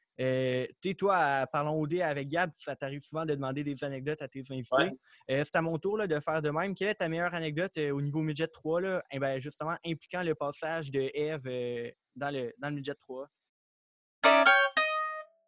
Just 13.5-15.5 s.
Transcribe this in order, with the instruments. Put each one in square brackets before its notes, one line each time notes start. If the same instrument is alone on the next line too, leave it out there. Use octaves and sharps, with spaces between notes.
[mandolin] C#4 D#4 D5 E5
C#5 G5 F6
D#5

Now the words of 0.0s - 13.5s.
tu toi, parlons OD avec Gab, ça t'arrive souvent de demander des anecdotes à tes invités. c'est à mon tour de faire de même. Quelle est ta meilleure anecdote au niveau Midget 3, là, eh ben, justement impliquant le passage de Eve dans, le, dans le Midget 3?